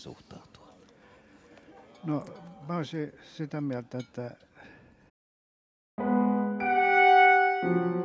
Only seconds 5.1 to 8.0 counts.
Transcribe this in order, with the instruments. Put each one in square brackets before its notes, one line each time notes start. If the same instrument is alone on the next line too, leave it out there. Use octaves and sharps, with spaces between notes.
[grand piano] G#3 B3 B4
[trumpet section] G4 F#5 [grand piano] D7
[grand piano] F3 F#3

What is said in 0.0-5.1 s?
suhtautua? No mä olisin sitä mieltä, että